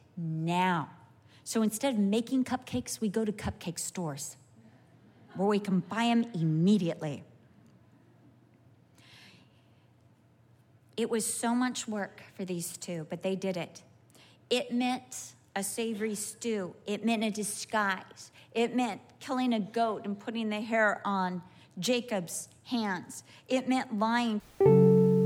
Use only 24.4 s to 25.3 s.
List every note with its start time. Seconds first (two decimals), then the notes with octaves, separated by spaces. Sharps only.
24.61 G4
24.66 C#3 F#3 A4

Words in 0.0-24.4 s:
now. So instead of making cupcakes, we go to cupcake stores where we can buy them immediately. It was so much work for these two, but they did it. It meant a savory stew, it meant a disguise, it meant killing a goat and putting the hair on Jacob's hands, it meant lying